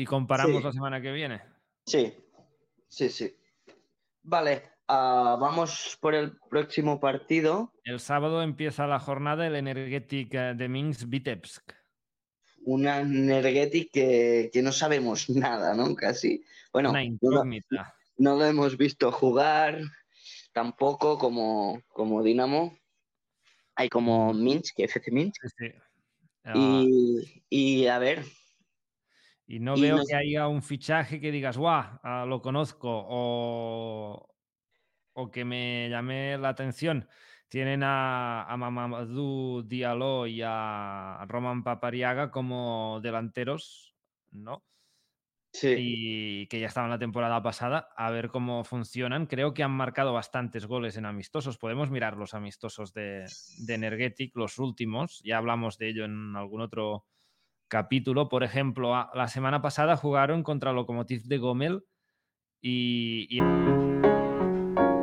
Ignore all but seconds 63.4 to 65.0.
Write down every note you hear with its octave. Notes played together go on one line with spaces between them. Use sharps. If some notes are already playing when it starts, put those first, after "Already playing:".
Already playing: C#2 C#3 F3
C#3
G#3 C#4 G#4 C#5
F#3
C#4 F4 A#4 C#5